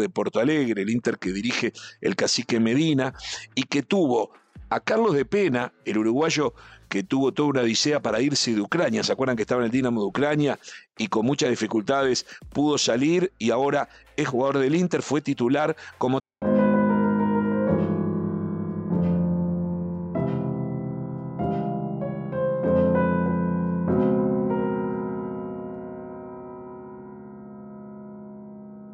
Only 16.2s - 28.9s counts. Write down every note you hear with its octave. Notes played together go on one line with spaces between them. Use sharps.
G#1 G#2 D#3 G#3 B3 C5
B4
B4
A#4
A#4
A#4
A#4
C5
G#1 G2 E3 A3 C#5
F2 D3 F3 A3
C#2 C3 E3 E5
C#2 C#3 E3 G3 F5
C#5
C5
F2 D3 F3 G#3 C4 C5
B4
B4
C#2 B2 G#3 C4
A#4